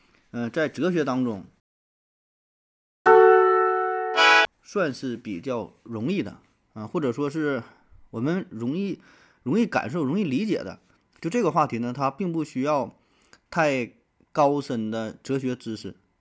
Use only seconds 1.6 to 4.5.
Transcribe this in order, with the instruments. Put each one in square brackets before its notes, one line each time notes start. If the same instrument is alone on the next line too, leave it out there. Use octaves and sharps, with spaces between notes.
[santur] F#4 A4
[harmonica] C#4 E4 B4